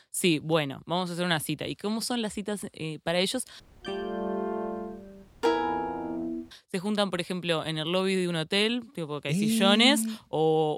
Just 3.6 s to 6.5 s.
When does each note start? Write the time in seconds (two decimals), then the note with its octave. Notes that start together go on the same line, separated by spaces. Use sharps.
3.85 G3 A3 F4 D5 G6
5.43 F2 B3 E4 A#4 G#5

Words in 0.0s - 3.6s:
Sí, bueno, vamos a hacer una cita. ¿Y cómo son las citas eh, para ellos?